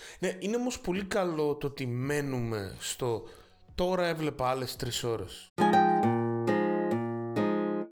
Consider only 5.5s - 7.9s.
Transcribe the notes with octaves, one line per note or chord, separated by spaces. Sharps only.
F3 G#3 D#4 G#5
G5
A#2
F3 G#3 D#4
A#2
F3 G#3 D#4